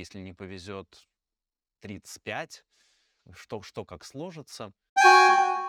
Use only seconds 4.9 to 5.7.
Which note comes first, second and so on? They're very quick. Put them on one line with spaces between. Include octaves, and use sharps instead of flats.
G5 G#5 F#4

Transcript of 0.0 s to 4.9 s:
если не повезет 35, что, что как сложится,